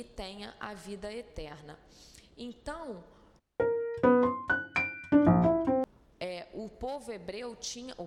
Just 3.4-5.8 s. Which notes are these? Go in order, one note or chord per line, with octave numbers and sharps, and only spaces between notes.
A#4
B3
C6
F#6
D7
D4
A#1
E4
C4